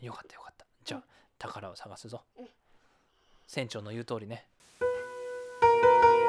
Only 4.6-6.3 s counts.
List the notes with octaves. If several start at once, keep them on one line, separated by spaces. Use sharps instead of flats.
B4
A#4
B4
A#4